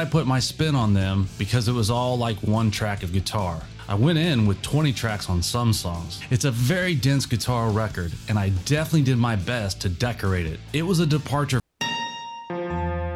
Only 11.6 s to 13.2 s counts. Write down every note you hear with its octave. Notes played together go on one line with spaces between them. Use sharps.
A#5
F3
E2 A5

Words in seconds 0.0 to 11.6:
I put my spin on them because it was all like one track of guitar. I went in with 20 tracks on some songs. It's a very dense guitar record, and I definitely did my best to decorate it. It was a departure